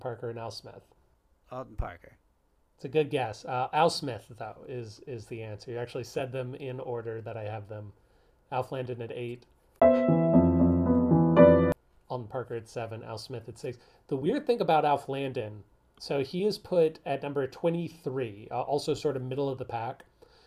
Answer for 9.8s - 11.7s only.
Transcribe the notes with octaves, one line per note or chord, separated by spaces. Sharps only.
B3 C5 E5
E3
F2
F2
B3
E3
F2 B4 D5